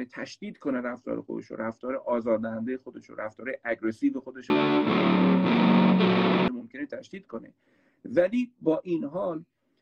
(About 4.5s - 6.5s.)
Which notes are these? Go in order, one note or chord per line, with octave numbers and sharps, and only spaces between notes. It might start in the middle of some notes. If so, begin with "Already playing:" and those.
Already playing: A3 D4 F#4
A2 F#3 C4
A2 F#3 A#3
A#2 F#3 A3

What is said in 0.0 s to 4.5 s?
تشدید کنه رفتار خودش رو رفتار آزاردهنده خودش رو رفتار اگریسیو خودش